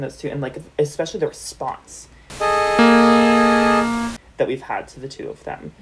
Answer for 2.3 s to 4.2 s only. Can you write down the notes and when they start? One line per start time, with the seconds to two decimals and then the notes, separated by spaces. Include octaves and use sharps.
2.41 G#4 A4 D#5
2.79 A#3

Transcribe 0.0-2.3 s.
those two and like especially the response